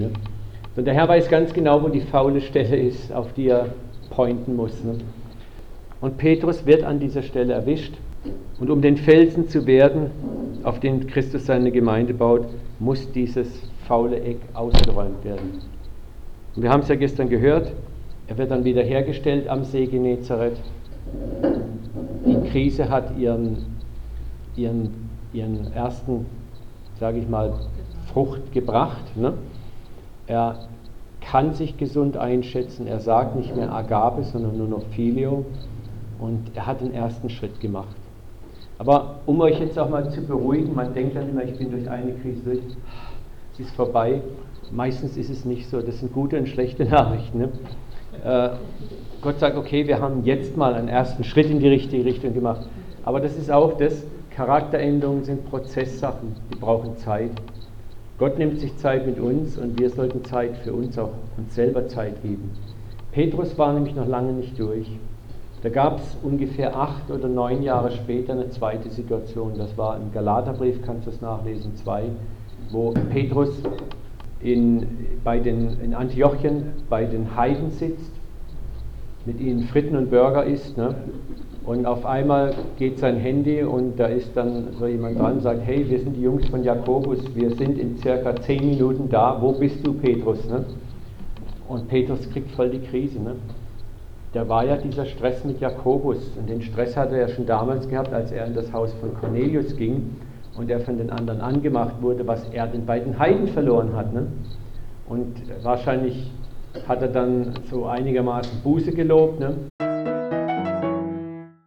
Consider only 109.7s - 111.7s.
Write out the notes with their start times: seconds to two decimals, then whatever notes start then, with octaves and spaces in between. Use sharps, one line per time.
109.80 D#3 E5
110.05 B3 E5
110.31 E3 D#5
110.48 F#5
110.57 F#2
110.65 E5
110.82 E3 C#5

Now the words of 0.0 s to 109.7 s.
Ne? Und der Herr weiß ganz genau, wo die faule Stelle ist, auf die er pointen muss. Ne? Und Petrus wird an dieser Stelle erwischt. Und um den Felsen zu werden, auf den Christus seine Gemeinde baut, muss dieses faule Eck ausgeräumt werden. Und wir haben es ja gestern gehört, er wird dann wieder hergestellt am See Genezareth. Die Krise hat ihren, ihren, ihren ersten, sage ich mal, Frucht gebracht. Ne? Er kann sich gesund einschätzen, er sagt nicht mehr Agape, sondern nur noch Filio und er hat den ersten Schritt gemacht. Aber um euch jetzt auch mal zu beruhigen, man denkt dann immer, ich bin durch eine Krise durch, es ist vorbei. Meistens ist es nicht so. Das sind gute und schlechte Nachrichten. Ne? Äh, Gott sagt, okay, wir haben jetzt mal einen ersten Schritt in die richtige Richtung gemacht. Aber das ist auch das, Charakteränderungen sind Prozesssachen, die brauchen Zeit. Gott nimmt sich Zeit mit uns und wir sollten Zeit für uns auch uns selber Zeit geben. Petrus war nämlich noch lange nicht durch. Da gab es ungefähr acht oder neun Jahre später eine zweite Situation. Das war im Galaterbrief, kannst du es nachlesen, zwei, wo Petrus in, bei den, in Antiochien bei den Heiden sitzt, mit ihnen Fritten und Burger isst. Ne? Und auf einmal geht sein Handy und da ist dann so jemand dran und sagt, hey, wir sind die Jungs von Jakobus, wir sind in circa zehn Minuten da, wo bist du, Petrus? Ne? Und Petrus kriegt voll die Krise. Ne? Da war ja dieser Stress mit Jakobus und den Stress hat er schon damals gehabt, als er in das Haus von Cornelius ging und er von den anderen angemacht wurde, was er den beiden Heiden verloren hat. Ne? Und wahrscheinlich hat er dann so einigermaßen Buße gelobt?